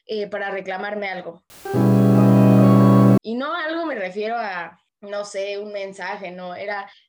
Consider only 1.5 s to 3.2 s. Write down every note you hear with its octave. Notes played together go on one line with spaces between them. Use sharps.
G4
B2 G3 C#4 E4 G#4
D#5
C#5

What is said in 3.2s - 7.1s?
Y no algo me refiero a, no sé, un mensaje, no, era